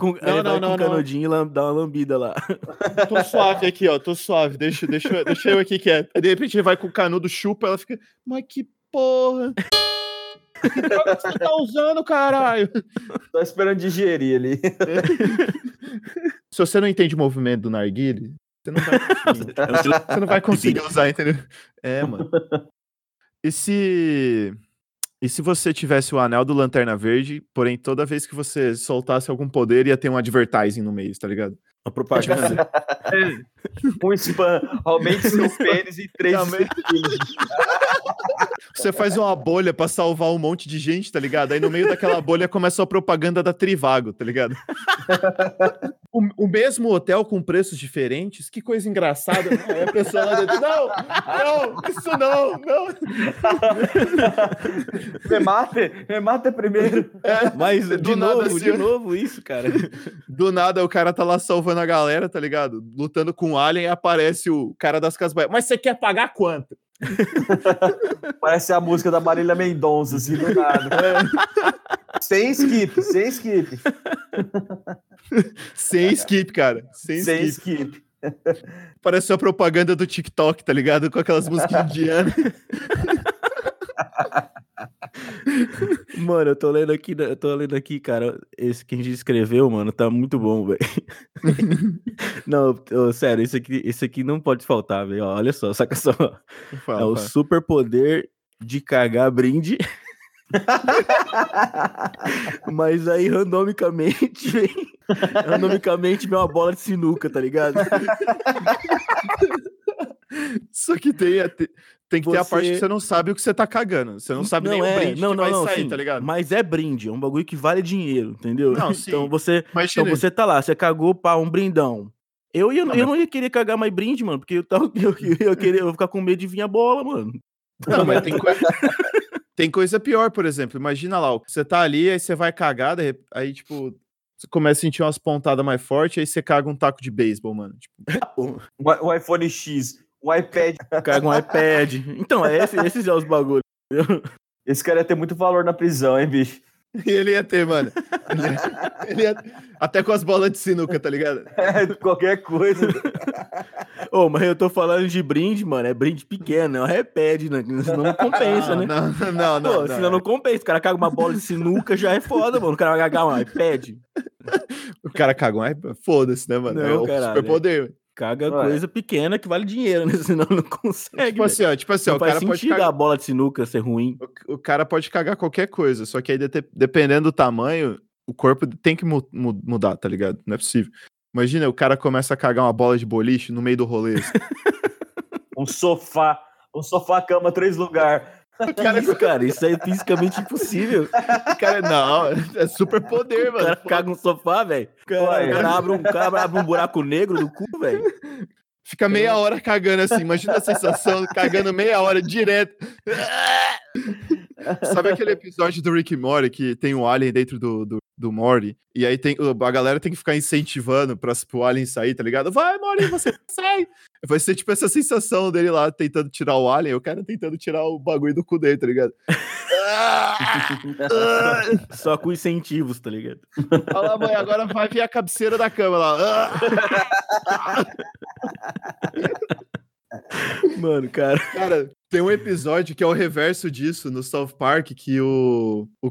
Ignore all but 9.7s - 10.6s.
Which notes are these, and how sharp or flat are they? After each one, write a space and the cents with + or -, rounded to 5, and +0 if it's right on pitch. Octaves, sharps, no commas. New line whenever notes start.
G#4 +10 D5 +30